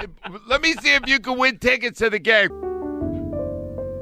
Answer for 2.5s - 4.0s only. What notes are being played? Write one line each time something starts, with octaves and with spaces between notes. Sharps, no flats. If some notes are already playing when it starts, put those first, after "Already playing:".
Already playing: D2 G4
F#4
D4
F#1 E2 D3 E4
D5
C5
C5